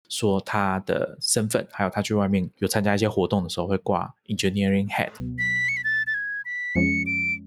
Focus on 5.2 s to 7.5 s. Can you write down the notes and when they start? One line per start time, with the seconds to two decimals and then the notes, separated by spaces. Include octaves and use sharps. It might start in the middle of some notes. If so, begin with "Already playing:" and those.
Already playing: C#2 B2 F#3 B3
5.38 B6
5.69 C#7
5.77 B6
5.84 A6
6.07 A6
6.14 G#6
6.45 B6
6.75 F2 F3 G#3 C#4 C#7
7.06 D7